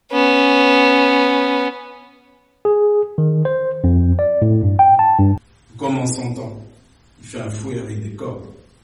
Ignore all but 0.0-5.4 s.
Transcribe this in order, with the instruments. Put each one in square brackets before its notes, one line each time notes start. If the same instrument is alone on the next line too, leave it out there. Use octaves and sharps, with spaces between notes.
[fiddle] B3 C#4
[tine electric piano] G#4
D#3
C5
F2
D5
A2
G2
G5
A5
G2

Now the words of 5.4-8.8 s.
Comme en son temps, il fait un fouet avec des cordes